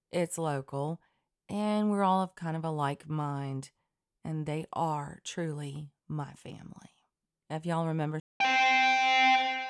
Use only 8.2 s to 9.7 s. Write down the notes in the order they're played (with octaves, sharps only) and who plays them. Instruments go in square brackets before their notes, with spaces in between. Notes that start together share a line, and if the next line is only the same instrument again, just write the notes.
[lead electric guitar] C5 G5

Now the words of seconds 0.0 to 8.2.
it's local, and we're all of kind of a like mind, and they are truly my family. If y'all remember